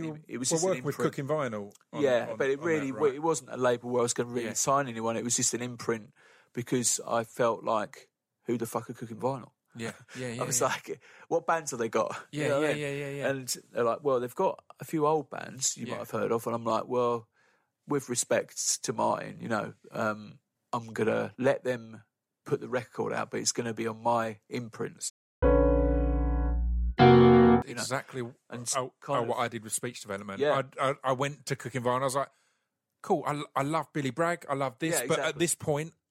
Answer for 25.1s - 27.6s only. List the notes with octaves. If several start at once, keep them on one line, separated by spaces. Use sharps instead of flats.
A#1 D3 C#4 B4
F1 C3 A#3 F#4 F5 F#5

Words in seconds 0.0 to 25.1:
You it was were just working with cooking vinyl. on- yeah, on- but it really that, right? it wasn't a label where I was going to really Yeah. sign anyone. It was just an imprint because I felt like who the fuck are cooking vinyl? yeah, yeah, yeah. I was yeah. like, what bands have they got? You Yeah, know what I yeah, mean? yeah, yeah, yeah. And they're like, well, they've got a few old bands you Yeah. might have heard of. And I'm like, well, with respect to Martin, you know, um, I'm going to let them put the record out, but it's going to be on my imprints.